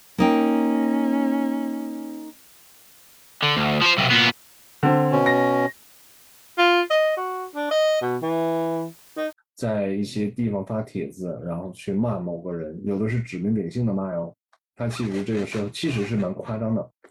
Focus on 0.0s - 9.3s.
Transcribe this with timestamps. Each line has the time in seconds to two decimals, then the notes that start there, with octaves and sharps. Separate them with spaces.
0.18 A#3 C#4 D#4 G5
3.43 D3
3.56 D2
3.81 F3 C5
3.98 B1 C3
4.10 A#2 B3
4.83 D3 C4
5.12 B2 C#4
5.26 A#6
6.58 F4
6.91 D#5
7.17 F#4
7.55 D4
7.71 D#5
8.02 B2
8.22 E3
9.17 D#4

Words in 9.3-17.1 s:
在一些地方发帖子，然后去骂某个人，有的是指名点姓的骂哟。他其实这个时候其实是蛮夸张的